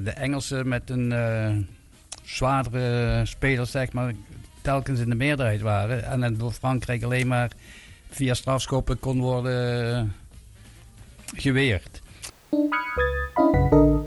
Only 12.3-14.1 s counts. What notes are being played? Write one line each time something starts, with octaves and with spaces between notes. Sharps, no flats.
D4 D#4
B5 D#6 F6 F#6 G#6 C#7
C#2 B4 D#6 G#6 A6
C#4 D4 E4 D#5 F5 B5
A#1 F#2 C#3 B4 F#5 B6
A1 D3 D4 A4 A#4 D#5